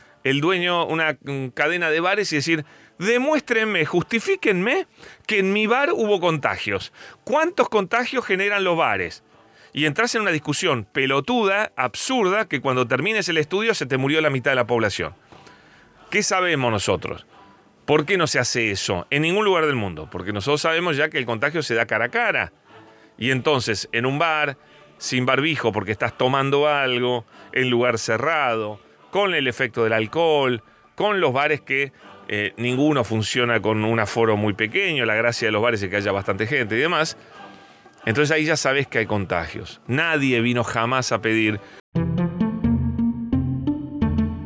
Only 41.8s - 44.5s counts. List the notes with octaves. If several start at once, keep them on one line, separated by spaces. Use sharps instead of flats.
F2 C3 E3
F3
A3
E2 C3 A#3
A#3
F2 C3 C4
D4
E2 D3 A3
A3